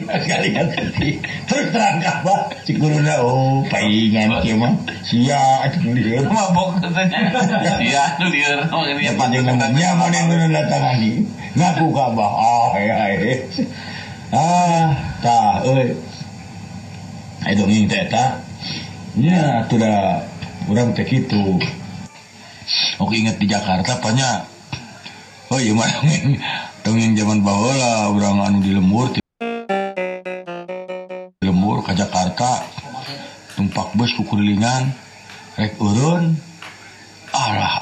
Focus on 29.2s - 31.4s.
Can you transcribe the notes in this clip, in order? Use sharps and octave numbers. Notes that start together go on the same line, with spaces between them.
A#3
G3
F#3
F#3
F3
F#3
F#3
F#3